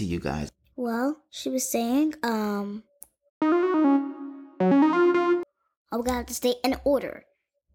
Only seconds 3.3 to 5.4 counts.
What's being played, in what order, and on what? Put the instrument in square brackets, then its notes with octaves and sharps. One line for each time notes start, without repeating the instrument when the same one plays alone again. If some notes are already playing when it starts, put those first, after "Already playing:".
[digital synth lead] D#4
F4
F#4
D#4
C#4
F#3
C#4
D#4
F4
F4